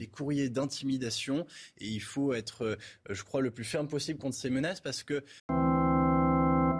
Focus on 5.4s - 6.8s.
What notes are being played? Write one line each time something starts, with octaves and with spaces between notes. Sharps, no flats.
D2 E3 C4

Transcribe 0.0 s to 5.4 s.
des courriers d'intimidation. Et il faut être, euh, je crois, le plus ferme possible contre ces menaces parce que